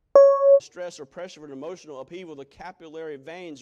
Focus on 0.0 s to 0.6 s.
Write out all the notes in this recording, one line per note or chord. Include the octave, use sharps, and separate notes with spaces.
C#5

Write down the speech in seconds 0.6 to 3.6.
stress, or pressure of an emotional upheaval. The capillary veins